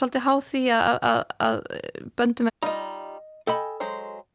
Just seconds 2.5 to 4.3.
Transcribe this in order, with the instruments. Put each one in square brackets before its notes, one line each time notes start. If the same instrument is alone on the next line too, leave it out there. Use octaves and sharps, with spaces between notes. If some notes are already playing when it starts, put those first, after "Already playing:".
[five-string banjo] G3 D#4 F4 [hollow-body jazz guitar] D#5 A#5
[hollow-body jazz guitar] A4 D#5 B5 [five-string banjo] G5 G#5
[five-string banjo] F#3 G#3 C5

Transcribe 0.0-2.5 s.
svolítið háð því að, að, að böndum